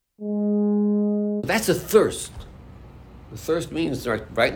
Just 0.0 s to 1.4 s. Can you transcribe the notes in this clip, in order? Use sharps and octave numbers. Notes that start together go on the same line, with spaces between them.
G#3